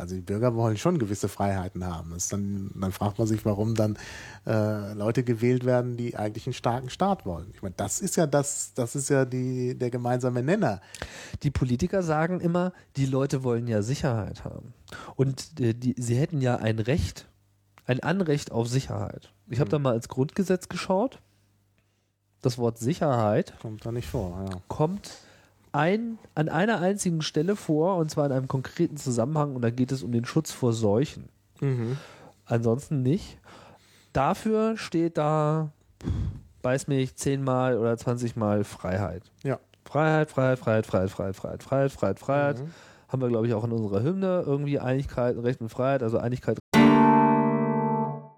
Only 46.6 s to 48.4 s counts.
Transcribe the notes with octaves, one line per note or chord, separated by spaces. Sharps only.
D3 G3 A3 A#3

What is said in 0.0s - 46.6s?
Also die Bürger wollen schon gewisse Freiheiten haben. Das dann, dann fragt man sich, warum dann äh, Leute gewählt werden, die eigentlich einen starken Staat wollen. Ich meine, das ist ja das, das ist ja die, der gemeinsame Nenner. Die Politiker sagen immer, die Leute wollen ja Sicherheit haben. Und äh, die, sie hätten ja ein Recht, ein Anrecht auf Sicherheit. Ich habe da mal ins Grundgesetz geschaut. Das Wort Sicherheit Kommt da nicht vor, ja. kommt ein, an einer einzigen Stelle vor, und zwar in einem konkreten Zusammenhang, und da geht es um den Schutz vor Seuchen. Ansonsten nicht. Dafür steht da, weiß mich, zehnmal oder zwanzigmal Freiheit. Ja. Freiheit, Freiheit, Freiheit, Freiheit, Freiheit, Freiheit, Freiheit, Freiheit, Freiheit. Haben wir, glaube ich, auch in unserer Hymne irgendwie Einigkeit, Recht und Freiheit, also Einigkeit,